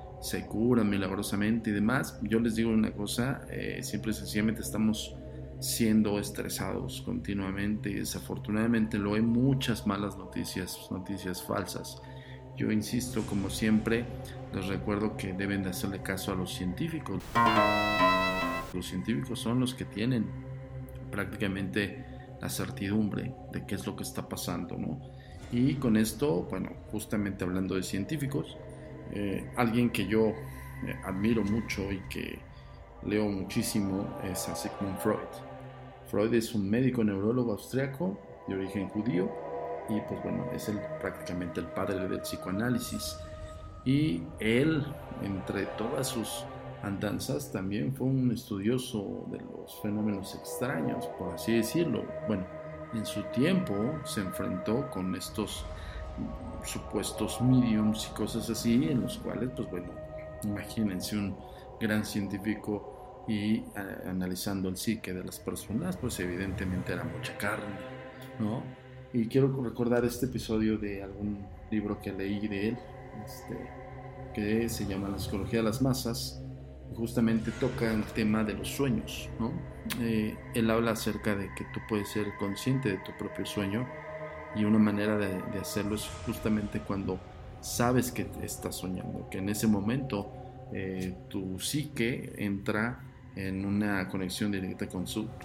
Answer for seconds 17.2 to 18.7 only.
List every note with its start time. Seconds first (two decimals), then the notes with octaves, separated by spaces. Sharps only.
17.35 A#2
17.44 A2 F5
17.56 G#2 E5
17.99 F#2
18.41 F2